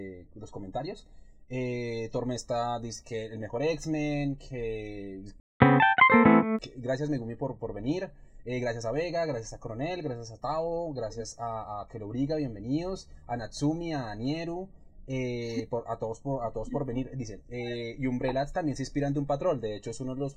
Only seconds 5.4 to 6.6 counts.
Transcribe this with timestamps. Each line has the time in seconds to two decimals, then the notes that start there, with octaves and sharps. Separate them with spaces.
5.62 C#3 B3 C4
5.80 G5 A5
5.98 F#5 C6
6.10 A#3 A4 C5
6.25 E3 A3 B3 C4 E4
6.42 A3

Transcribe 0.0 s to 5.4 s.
los comentarios. Tormesta dice que el mejor X-Men, que,